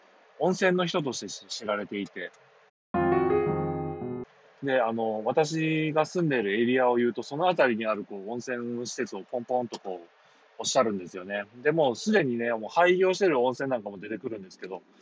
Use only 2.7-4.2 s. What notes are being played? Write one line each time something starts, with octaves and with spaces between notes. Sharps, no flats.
F2 D#3 F4
F#4
G#4
F2 D#3
B2